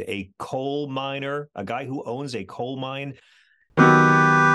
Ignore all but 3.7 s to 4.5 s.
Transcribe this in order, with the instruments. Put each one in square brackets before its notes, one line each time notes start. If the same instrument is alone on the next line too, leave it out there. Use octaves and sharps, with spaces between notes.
[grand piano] D#3 F#3 B3 [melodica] G4 B4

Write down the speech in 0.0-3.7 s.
A coal miner, a guy who owns a coal mine,